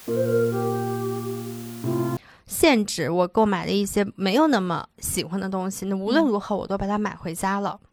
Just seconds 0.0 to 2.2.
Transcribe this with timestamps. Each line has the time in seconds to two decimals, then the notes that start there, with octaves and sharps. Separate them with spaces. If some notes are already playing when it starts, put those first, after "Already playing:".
0.07 A#2 A#4
0.16 C5
0.25 A#4
0.51 G4
1.83 A2 C3 F4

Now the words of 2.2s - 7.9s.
限制，我购买的一些没有那么喜欢的东西。那无论如何，我都把它买回家了。